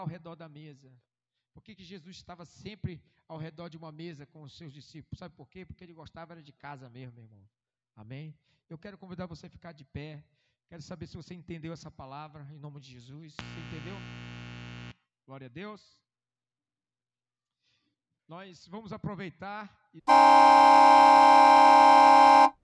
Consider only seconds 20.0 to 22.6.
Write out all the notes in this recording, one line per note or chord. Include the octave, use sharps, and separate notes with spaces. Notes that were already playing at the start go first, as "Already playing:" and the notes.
C#4 D#4 G5 C6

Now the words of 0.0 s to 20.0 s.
ao redor da mesa. Por que, que Jesus estava sempre ao redor de uma mesa com os seus discípulos? Sabe por quê? Porque ele gostava era de casa mesmo, meu irmão. Amém? Eu quero convidar você a ficar de pé. Quero saber se você entendeu essa palavra em nome de Jesus. Você entendeu? Glória a Deus. Nós vamos aproveitar e